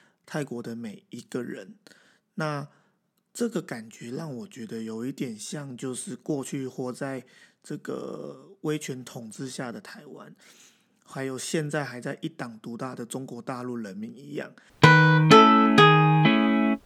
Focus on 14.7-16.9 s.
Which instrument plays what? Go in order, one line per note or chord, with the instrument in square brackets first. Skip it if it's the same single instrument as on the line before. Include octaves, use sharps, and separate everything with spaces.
[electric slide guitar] D#3 [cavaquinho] B4
[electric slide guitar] A3 C#4 E4 [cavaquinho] A4
[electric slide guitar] D#3 [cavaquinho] G#4
[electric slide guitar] A3 C#4 E4